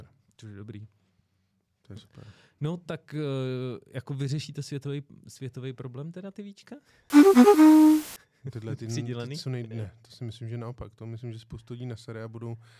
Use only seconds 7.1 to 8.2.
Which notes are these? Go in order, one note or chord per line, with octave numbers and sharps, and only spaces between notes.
D4
G4
B3
G#4
D#4